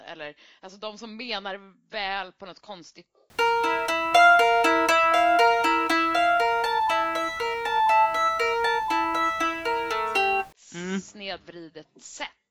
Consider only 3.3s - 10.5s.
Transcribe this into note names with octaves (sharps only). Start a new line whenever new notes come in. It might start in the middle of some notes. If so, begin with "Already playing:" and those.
A#4
E4
E4
F5
A#4
E4
E4
F5
A#4
E4
E4
F5
A#4
A5
E4
E5
A#4
A5
E4
E5
A#4
A5
E4
E5
E4
A#4
A3
G4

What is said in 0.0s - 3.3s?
Eller, alltså de som menar väl på något konstigt